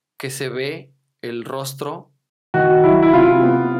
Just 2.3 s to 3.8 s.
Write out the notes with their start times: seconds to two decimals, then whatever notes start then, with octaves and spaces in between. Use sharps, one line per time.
2.54 D#3 F#4
2.84 F#3 E4
3.03 E4
3.13 C3 F4
3.43 B3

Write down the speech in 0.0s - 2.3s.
que se ve el rostro